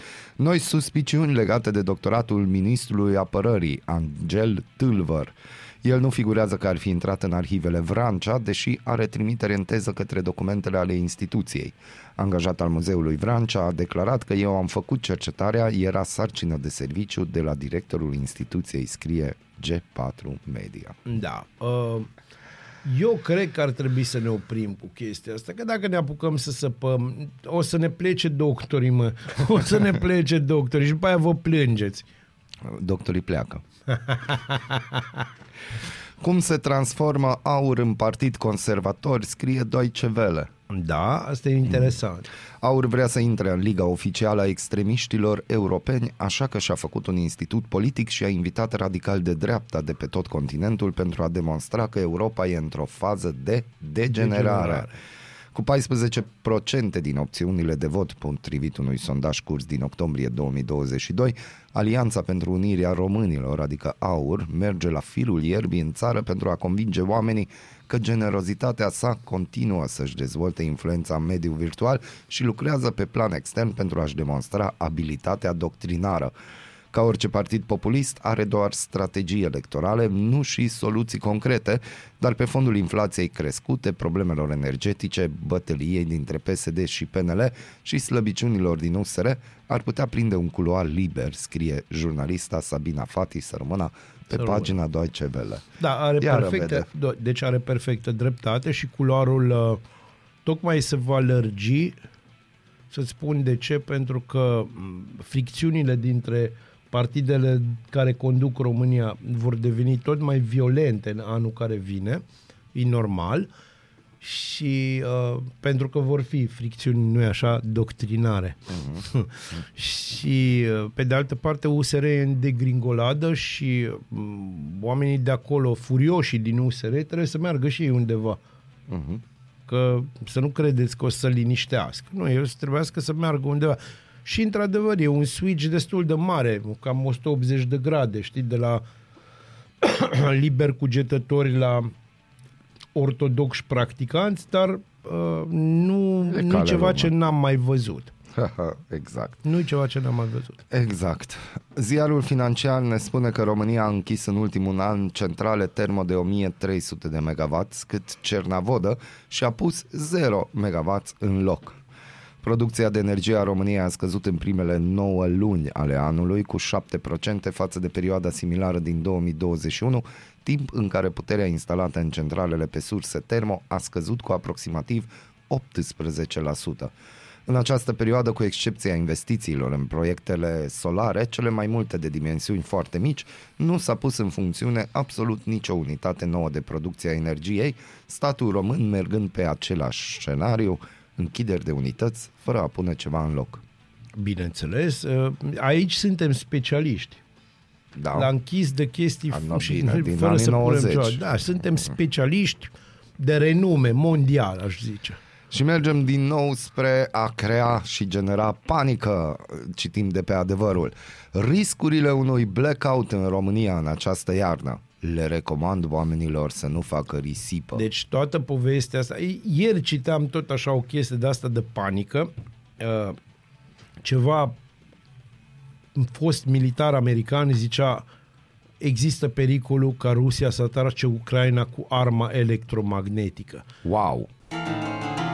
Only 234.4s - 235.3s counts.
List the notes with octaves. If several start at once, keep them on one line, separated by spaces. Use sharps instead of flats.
E3 A#3 A4 F5
A2 D#3 A5
C#4 C5
D3 C4 D4 G#4
E2 C3 F4 B5 C6